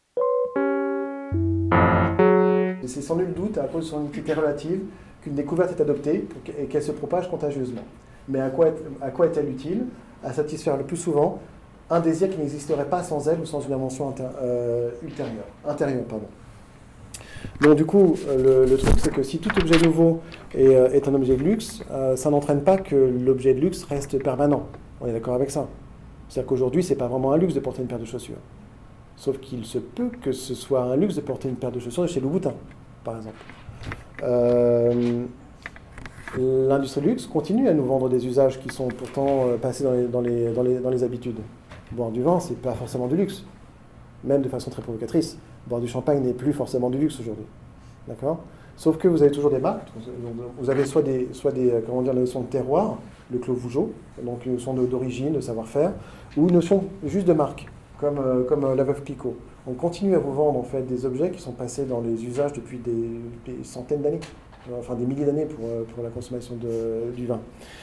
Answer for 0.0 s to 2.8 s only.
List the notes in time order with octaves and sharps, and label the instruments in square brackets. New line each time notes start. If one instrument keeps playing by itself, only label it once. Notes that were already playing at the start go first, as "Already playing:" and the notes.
[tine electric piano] B4 C#5 C6
[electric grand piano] C#4 [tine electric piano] G4
[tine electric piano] F#2 E4
[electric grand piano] A1 F2
[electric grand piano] F#3 [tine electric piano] G#4